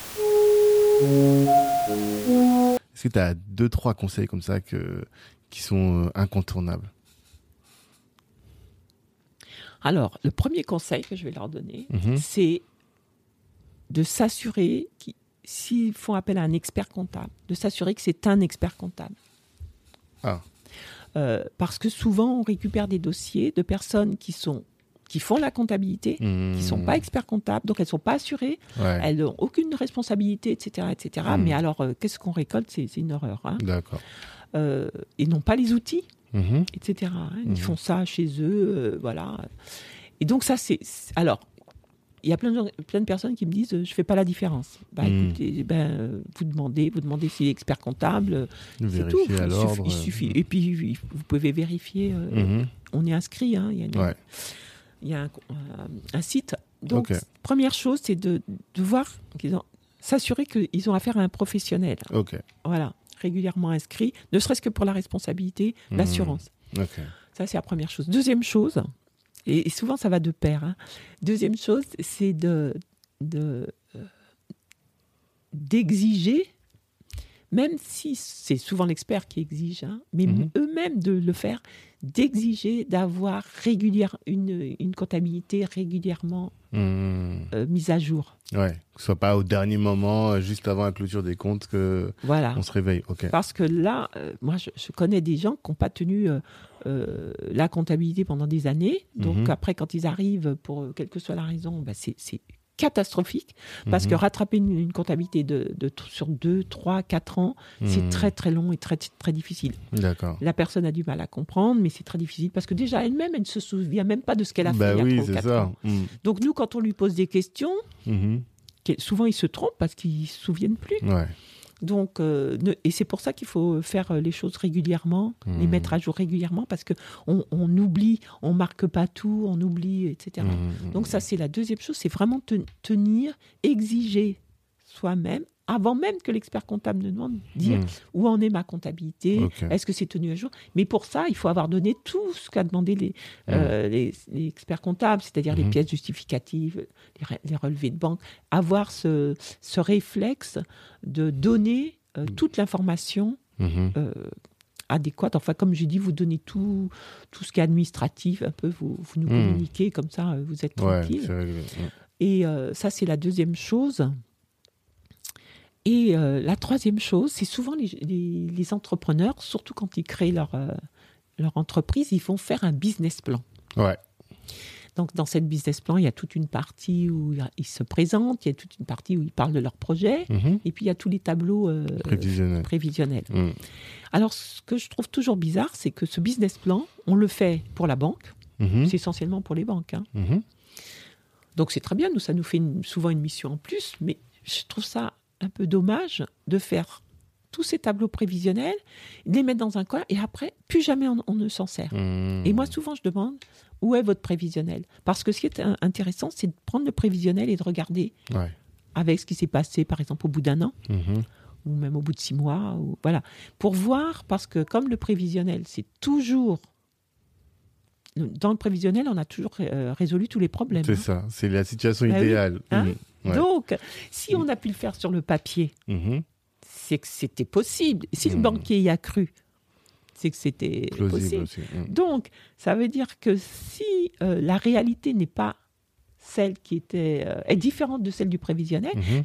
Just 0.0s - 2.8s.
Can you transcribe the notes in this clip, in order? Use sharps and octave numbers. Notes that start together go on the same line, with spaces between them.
G#4
C#3
F5
G#2
B3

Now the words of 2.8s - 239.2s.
est-ce que tu as deux, trois conseils comme ça que, qui sont euh, incontournables? Alors, le premier conseil que je vais leur donner, Mhm. c'est de s'assurer, qu'ils- s'ils font appel à un expert comptable, de s'assurer que c'est un expert comptable. Ah. Euh, parce que souvent, on récupère des dossiers de personnes qui sont qui font la comptabilité, qui sont pas experts comptables, donc elles sont pas assurées. Ouais. elles n'ont aucune responsabilité, etc., etc. Mm. Mais alors, euh, qu'est-ce qu'on récolte? C'est une horreur. Hein. D'accord. Euh, ils n'ont pas les outils Mhm. etc. hein. Ils Mhm. font ça chez eux, euh, voilà. Et donc ça, c'est- alors. Il y a plein de, gens- plein de personnes qui me disent euh, je fais pas la différence. Bah Mhm. écoutez, ben euh, vous demandez, vous demandez s'il est expert comptable, euh, c'est tout. À Il suffit, il suffit. Et puis vous pouvez vérifier. mhm. On est inscrit, hein, il y a, une- Ouais. il y a un, site. Donc première chose, c'est de, de voir, qu'ils ont- s'assurer qu'ils ont affaire à un professionnel. Ok. Voilà, régulièrement inscrit, ne serait-ce que pour la responsabilité, l'assurance. Ok. Ça, c'est la première chose. Deuxième chose, et, et souvent ça va de pair, hein. deuxième chose, c'est de, de, euh, d'exiger, même si c'est souvent l'expert qui exige, hein, mais Mhm. eux-mêmes de le faire, d'exiger d'avoir régulière, une, une comptabilité régulièrement Hmm. euh, mise à jour. Ouais, que ce soit pas au dernier moment, euh, juste avant la clôture des comptes, que Voilà. on se réveille. Ok. Parce que là, euh, moi, je, je connais des gens qui n'ont pas tenu euh, la comptabilité pendant des années. Donc Mhm. après, quand ils arrivent, pour quelle que soit la raison, bah, c'est catastrophique. Parce Mhm. que rattraper une, une comptabilité de, de, sur 2, 3, 4 ans, c'est Mhm. très très long et très très difficile. D'accord. La personne a du mal à comprendre, mais c'est très difficile parce que déjà elle-même, elle ne se souvient même pas de ce qu'elle a Bah fait il y a 3 ou c'est 4 ça. ans. Hmm. Donc nous, quand on lui pose des questions, Mhm. souvent ils se trompent parce qu'ils ne se souviennent plus. Ouais. Donc, euh, ne- et c'est pour ça qu'il faut faire euh, les choses régulièrement, les Mhm. mettre à jour régulièrement, parce que on, on oublie, on marque pas tout, on oublie, etc. Mhm. Donc ça, c'est la deuxième chose, c'est vraiment te- tenir, exiger soi-même, avant même que l'expert comptable ne demande, dire Mhm. où en est ma comptabilité, est-ce que c'est tenu à jour? Mais pour ça, il faut avoir donné tout ce qu'a demandé les, euh, les, les experts comptables, c'est-à-dire les Mhm. pièces justificatives, les, re- les relevés de banque, avoir ce, ce réflexe de donner euh, toute l'information euh, adéquate. Enfin, comme j'ai dit, vous donnez tout, tout ce qui est administratif, un peu, vous, vous nous communiquez, comme ça, vous êtes tranquille. Hmm. Et euh, ça, c'est la deuxième chose. Et euh, la troisième chose, c'est souvent les, les- les entrepreneurs, surtout quand ils créent leur, euh, leur entreprise, ils vont faire un business plan. Ouais. Donc, dans cette business plan, il y a toute une partie où ils se présentent, il y a toute une partie où ils parlent de leur projet, Mhm. et puis il y a tous les tableaux euh, Prévisionnel. prévisionnels. Hmm. Alors, ce que je trouve toujours bizarre, c'est que ce business plan, on le fait pour la banque, Mhm. c'est essentiellement pour les banques. hein. Mhm. Donc c'est très bien, nous, ça nous fait une- souvent une mission en plus, mais je trouve ça un peu dommage de faire tous ces tableaux prévisionnels, de les mettre dans un coin, et après, plus jamais on, on ne s'en sert. Hmm. Et moi, souvent, je demande, où est votre prévisionnel? Parce que ce qui est in- intéressant, c'est de prendre le prévisionnel et de regarder Ouais. avec ce qui s'est passé, par exemple, au bout d'un an, Mhm. ou même au bout de six mois, ou voilà, pour voir, parce que comme le prévisionnel, c'est toujours dans le prévisionnel, on a toujours euh, résolu tous les problèmes. C'est hein. ça. C'est la situation Bah oui. idéale. Hein Mhm. Ouais. Donc, si on a pu le faire sur le papier, Mhm. c'est que c'était possible. Si le Hmm. banquier y a cru, c'est que c'était possible. aussi. Hmm. Donc, ça veut dire que si euh, la réalité n'est pas celle qui était euh, est différente de celle du prévisionnel, Mhm.